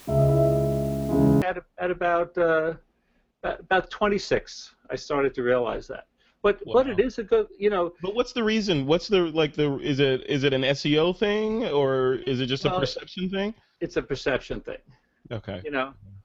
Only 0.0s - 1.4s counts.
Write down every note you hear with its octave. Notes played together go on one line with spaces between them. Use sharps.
C#2 C#3 G#3 E5
D#5
E4 E5
C#2 C#3 E3 G#3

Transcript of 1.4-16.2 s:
at at about uh, about- about 26. I started to realize that. But but it is a good, you know. But what's the reason? What's the like the is it is it an SEO thing or is it just a perception thing? It's a perception thing. Okay. You know,